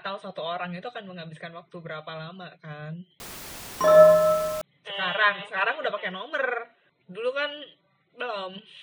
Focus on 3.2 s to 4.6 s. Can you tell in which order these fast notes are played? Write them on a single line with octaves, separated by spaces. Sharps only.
C6 D#5 E6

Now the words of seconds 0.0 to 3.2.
tahu satu orang itu akan menghabiskan waktu berapa lama kan.